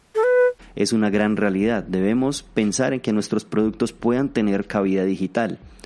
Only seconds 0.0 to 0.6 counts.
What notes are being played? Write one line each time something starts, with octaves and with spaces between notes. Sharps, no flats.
A4
B4